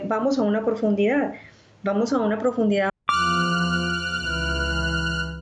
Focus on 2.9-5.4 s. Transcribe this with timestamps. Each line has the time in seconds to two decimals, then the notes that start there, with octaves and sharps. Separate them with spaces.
3.09 E2 F3 D6 F6 F#6
4.21 C#2 E3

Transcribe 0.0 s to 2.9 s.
vamos a una profundidad. Vamos a una profundidad